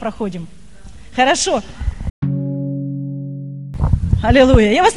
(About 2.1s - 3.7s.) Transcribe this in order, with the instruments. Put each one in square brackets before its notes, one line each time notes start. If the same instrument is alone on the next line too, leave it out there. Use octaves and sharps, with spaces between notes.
[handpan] C#3 F#3 C#4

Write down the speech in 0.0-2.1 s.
проходим. Хорошо.